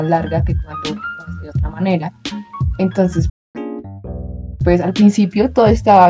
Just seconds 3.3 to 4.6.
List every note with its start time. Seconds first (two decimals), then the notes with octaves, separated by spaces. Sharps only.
3.55 A#3 C#4 D4 F4 G#4
3.84 G2
4.04 B1 E2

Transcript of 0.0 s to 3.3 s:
larga que cuando de otra manera. Entonces,